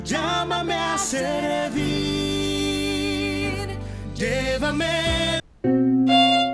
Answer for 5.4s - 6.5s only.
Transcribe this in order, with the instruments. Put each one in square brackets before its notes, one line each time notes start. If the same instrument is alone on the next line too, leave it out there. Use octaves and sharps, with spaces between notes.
[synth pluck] B2 C4 F#4
[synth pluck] C#5 [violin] F5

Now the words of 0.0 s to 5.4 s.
llámame a servir. Llévame